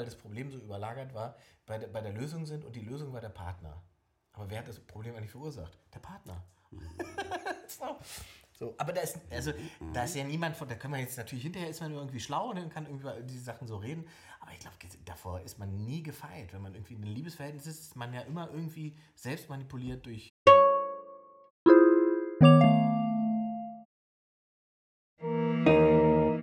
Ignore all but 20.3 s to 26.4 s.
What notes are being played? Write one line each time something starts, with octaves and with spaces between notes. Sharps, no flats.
C#5
E4 F4 G#4 C5
D#3 B3 C#5 D6 F7
A3 F5
E3 A#3 A#4
D#2 D#4 A#4